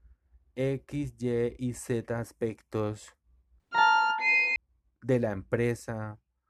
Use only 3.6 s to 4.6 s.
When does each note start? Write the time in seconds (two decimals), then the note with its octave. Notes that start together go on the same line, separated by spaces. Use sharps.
3.74 A5 A#5 F6
4.21 C7 D#7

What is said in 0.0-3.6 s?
X, Y y Z aspectos